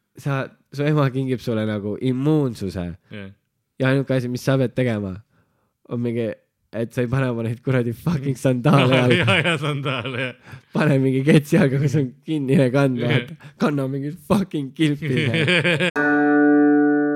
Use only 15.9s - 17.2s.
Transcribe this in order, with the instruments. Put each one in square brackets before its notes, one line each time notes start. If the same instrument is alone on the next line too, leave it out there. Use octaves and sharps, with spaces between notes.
[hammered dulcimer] D3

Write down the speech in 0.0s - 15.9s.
sa, su ema kingib sulle nagu immuunsuse jah, ja ainuke asi, mis sa pead tegema, on mingi, et sa ei pane oma neid kuradi fucking sandaale jalga, ja, ja sandaal, jah. pane mingi kets jalga, kus on kinnine kand, vaata, kanna mingit fucking kilpi,